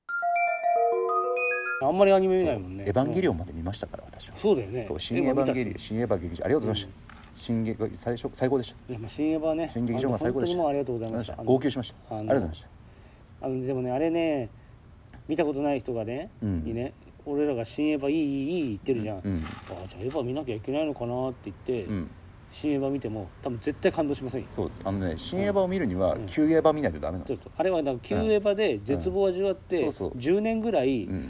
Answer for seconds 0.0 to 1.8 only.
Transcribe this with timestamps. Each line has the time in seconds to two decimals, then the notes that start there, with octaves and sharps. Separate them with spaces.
0.09 F6
0.22 F5
0.36 D7
0.47 E5
0.63 F5
0.76 A#4
0.92 F#4
1.09 D#6
1.24 B4
1.37 D#7
1.51 G#6
1.66 F6